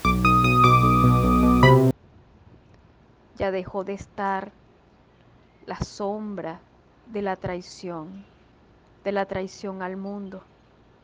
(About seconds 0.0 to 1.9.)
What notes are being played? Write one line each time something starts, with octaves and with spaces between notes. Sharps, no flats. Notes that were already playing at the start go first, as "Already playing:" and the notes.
B1 D6
B1 D#6
B1 D#6
B2 D6
B1
B2
B1
B2
C3 B5